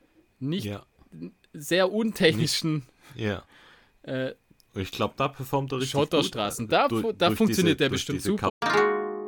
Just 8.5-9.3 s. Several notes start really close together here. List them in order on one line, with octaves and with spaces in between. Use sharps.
A#3 D#4 F4 G#3 F#4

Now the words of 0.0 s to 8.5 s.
nicht Ja, sehr untechnischen ja. äh, Ich glaube, da performt er richtig Schotterstraßen. gut. Da Durch- da durch funktioniert der durch bestimmt diese super.